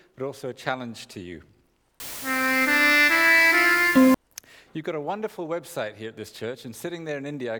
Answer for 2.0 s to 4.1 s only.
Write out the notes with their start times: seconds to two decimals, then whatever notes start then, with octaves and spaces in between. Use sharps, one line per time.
2.24 C4
2.67 D4
3.10 E4
3.53 F4
3.96 C4